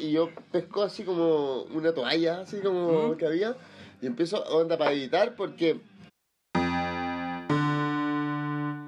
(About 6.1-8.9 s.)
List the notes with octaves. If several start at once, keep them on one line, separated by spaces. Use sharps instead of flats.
F2
D3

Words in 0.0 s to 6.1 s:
Y yo pesco así como una toalla, así como Mm. que había, y empiezo onda para evitar porque